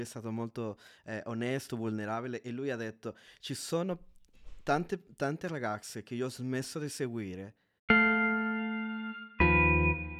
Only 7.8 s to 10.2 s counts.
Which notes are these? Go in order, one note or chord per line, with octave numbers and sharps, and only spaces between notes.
A3 F5
D#2 F3 B4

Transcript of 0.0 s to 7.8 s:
stato molto eh, onesto, vulnerabile e lui ha detto ci sono tante, tante ragazze che io ho smesso di seguire